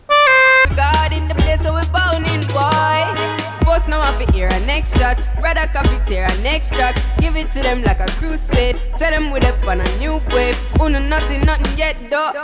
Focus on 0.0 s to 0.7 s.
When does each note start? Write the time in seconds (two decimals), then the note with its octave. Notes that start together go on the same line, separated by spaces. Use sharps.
0.10 D5
0.27 C5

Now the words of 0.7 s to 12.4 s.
Have hear a next shot. Brother coffee tear a next shot. Give it to them like a crusade. Tell them we up on a new wave. Uno nothing, nothing yet though.